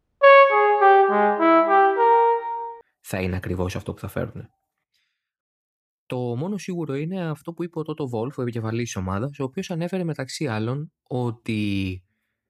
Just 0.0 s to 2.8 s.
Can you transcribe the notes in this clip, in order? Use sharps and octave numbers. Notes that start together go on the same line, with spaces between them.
C#5
G#4
G4
G#3
E4
G4
A#4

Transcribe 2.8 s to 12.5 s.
θα είναι ακριβώς αυτό που θα φέρουν. Το μόνο σίγουρο είναι αυτό που είπε ο Τότο Βόλφ, ο επικεφαλής της ομάδας, ο οποίος ανέφερε μεταξύ άλλων ότι